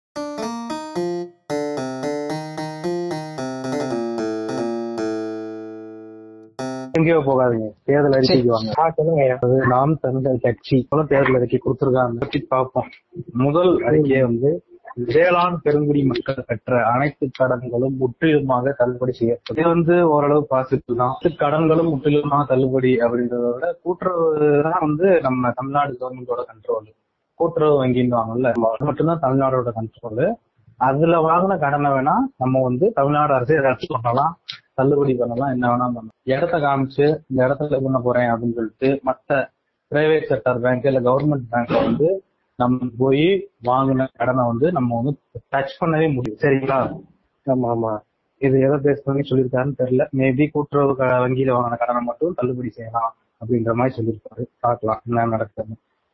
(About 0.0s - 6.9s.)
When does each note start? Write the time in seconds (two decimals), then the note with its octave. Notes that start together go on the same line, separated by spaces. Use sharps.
0.16 D4
0.38 A3
0.43 A#3
0.70 D#4
0.96 F3
1.50 D3
1.77 C3
2.03 D3
2.30 D#3
2.58 D#3
2.84 F3
3.11 D#3
3.38 C3
3.64 C3
3.72 D3
3.80 C3
3.91 A#2
4.18 A2
4.49 C3
4.58 A#2
4.98 A2
6.59 C3